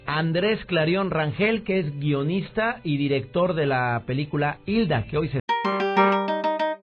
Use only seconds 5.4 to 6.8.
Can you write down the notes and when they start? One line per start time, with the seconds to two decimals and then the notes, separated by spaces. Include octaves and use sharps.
5.49 A#4
5.64 G3 C6
5.80 G4
5.96 G3 A#4
6.12 A#4
6.28 D#4
6.44 D#4
6.59 D#4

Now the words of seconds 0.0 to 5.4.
Andrés Clarión Rangel, que es guionista y director de la película Hilda, que hoy se